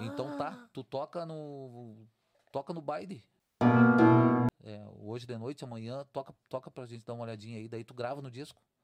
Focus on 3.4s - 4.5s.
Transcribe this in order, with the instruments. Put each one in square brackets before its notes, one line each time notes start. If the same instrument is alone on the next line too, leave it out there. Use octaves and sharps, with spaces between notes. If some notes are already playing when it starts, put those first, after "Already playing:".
[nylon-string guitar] B2 [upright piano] A#3
[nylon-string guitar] B2 [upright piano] E4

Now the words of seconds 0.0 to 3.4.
Então tá, tu toca no toca no baile.